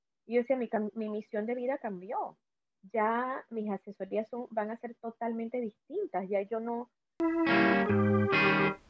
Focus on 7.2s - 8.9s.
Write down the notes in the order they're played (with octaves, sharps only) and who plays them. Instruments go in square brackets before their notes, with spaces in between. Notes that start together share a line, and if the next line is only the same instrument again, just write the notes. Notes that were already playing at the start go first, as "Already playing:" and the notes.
Already playing: [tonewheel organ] E4
[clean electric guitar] G3 A#3 C#4
[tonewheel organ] G#4
[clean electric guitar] G#2 [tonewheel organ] G4
[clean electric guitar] D#3 G3 C#4 G#4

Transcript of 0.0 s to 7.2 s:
y yo decía, mi, mi misión de vida cambió. Ya mis asesorías son, van a ser totalmente distintas. Ya yo no,